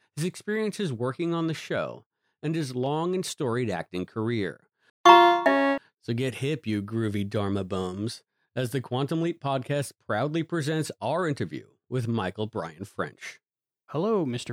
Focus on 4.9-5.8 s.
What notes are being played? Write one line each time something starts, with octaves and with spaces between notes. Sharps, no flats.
F4 A#5 C#6
C#4 E5